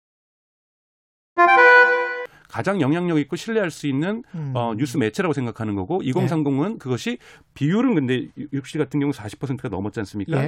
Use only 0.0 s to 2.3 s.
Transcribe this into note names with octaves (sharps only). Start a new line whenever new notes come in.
F4
G5
B4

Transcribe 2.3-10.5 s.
가장 영향력 있고 신뢰할 수 있는 음. 어, 뉴스 매체라고 생각하는 거고 2030은 그것이 비율은 근데 60 같은 경우 40%가 넘었지 않습니까?